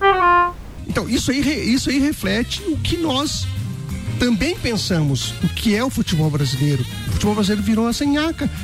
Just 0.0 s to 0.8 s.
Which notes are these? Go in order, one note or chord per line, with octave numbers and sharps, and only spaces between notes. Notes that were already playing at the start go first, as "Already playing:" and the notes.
G4
F#4
F4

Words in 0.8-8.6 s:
Então, isso aí, isso aí reflete o que nós também pensamos, o que é o futebol brasileiro. O futebol brasileiro virou uma senhaca.